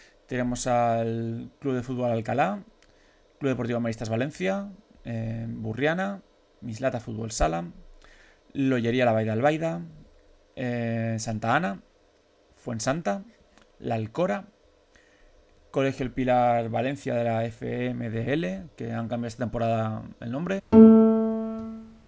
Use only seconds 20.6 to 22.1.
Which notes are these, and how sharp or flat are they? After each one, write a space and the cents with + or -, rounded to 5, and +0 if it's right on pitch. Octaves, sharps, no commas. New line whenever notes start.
A3 +15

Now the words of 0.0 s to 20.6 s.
Tenemos al Club de Fútbol Alcalá, Club Deportivo Maristas Valencia, eh, Burriana, Mislata Fútbol Sala, Loyería La Baida Albaida, eh, Santa Ana, Fuensanta, La Alcora, Colegio El Pilar Valencia de la FMDL, que han cambiado esta temporada el nombre.